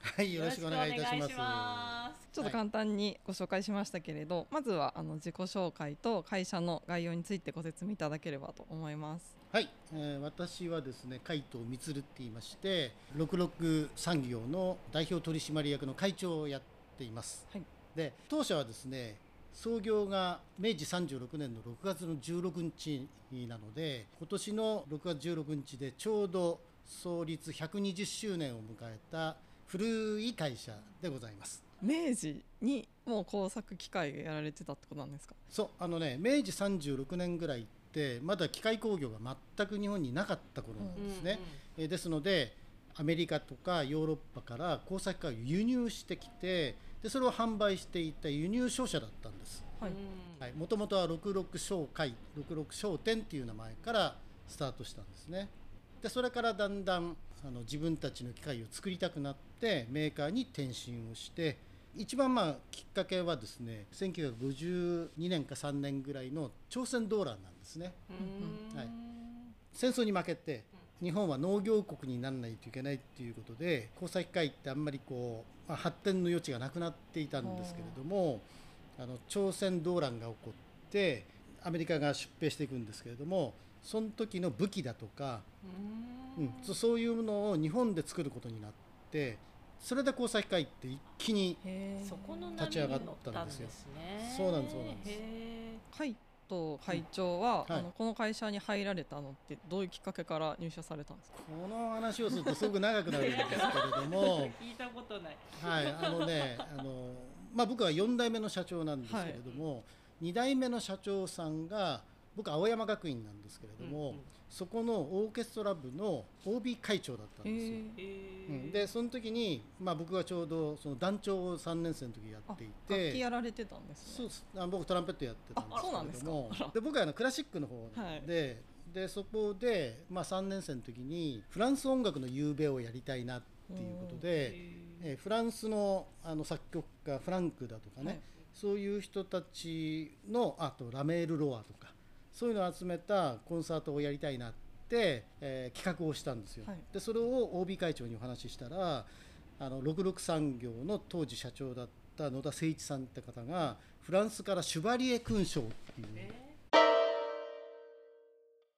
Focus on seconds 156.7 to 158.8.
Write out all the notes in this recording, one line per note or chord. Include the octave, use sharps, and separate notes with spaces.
D#4 A#4 C5 D5 E5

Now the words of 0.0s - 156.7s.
はい、よろしくお願いいたします。ます。ちょっと簡単にご紹介しましたけれど、まずはあの自己紹介と会社の概要についてご説明いただければと思いますはい、えー私はですね、海藤充って言いまして、66産業の代表取締役の会長をやっ ています。はいで、当社はですね、創業が明治36年の6月の16日 なので、今年の6月16日でちょうど創立120周年を迎えた 古い会社でございます。明治にもう工作機械やられてたってことなんですか？そうあのね明治36年ぐらいってまだ機械工業が 全く日本になかった頃なんですね、えーですのでアメリカとかヨーロッパから工作機械を輸入してきてでそれを販売していた輸入商社だったんです。もともとは66商会66商店っていう名前から スタートしたんですね。でそれからだんだんあの自分たちの機械を作りたくなってメーカーに転身をして 一番まあきっかけはですね1952年か3年ぐらいの朝鮮動乱なんですね。うん。はい。戦争に負けて日本は農業国にならないといけないっていうことで工作機械ってあんまりこう、まあ、発展の余地がなくなっていたんですけれどもあの朝鮮動乱が起こってアメリカが出兵していくんですけれどもその時の武器だとか、うん、そそういうものを日本で作ることになってそれで工作機械って一気にへそこの立ち上がったたんですよ。すね。そうなんですそうなんです。へ海藤会長は、はい。あのこの会社に入られたのってどういうきっかけから入社されたんですか？この話をするとすごく長くなるんですけれどもー。聞いたことない。はい、あのね、あの、まあ、僕は4代目の社長なんですけれども、2代目の社長さんが、僕青山学院なんですけれども、うんうん。そこのオーケストラ部の OB 会長だったんですよ。へうへん、でその時に、まあ、僕がちょうどその団長を3年生の時やあってい楽器てやられてたんですね。そうあ僕トランペットやってたんあそうなんですけれどもで僕はあのクラシックの方はい。で,、でそこで、まあ、3年生の時にフランス音楽の夕べをやりたいなっ ていうことで。えーフランスのあの作曲家フランクだとかね、はい。そういう人たちのあとラメール・ロアとかそういうのを集めたコンサートをやりたいなって、えー企画をしたんですよ。はいでそれを OB 会長にお話ししたら あの66産業の当時社長だった野田誠一さんって方がフランスからシュバリエ勲章っていう